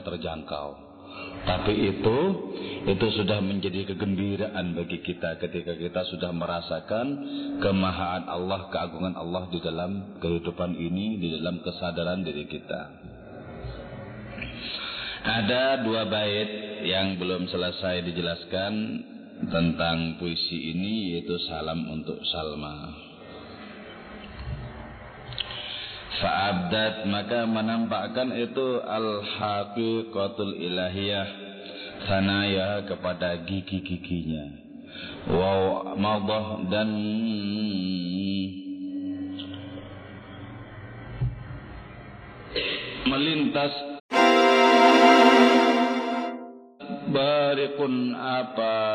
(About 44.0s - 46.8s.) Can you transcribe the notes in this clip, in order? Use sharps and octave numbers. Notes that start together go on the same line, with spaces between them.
B3 C4 E4 G4 A#4 F5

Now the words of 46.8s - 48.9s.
barikun apa